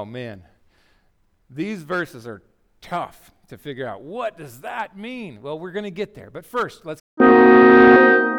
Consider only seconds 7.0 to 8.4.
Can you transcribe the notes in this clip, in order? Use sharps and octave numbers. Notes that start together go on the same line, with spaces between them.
A#3 C4 D#4 F#4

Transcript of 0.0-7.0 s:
man. These verses are tough to figure out. What does that mean? Well, we're going to get there. But first, let's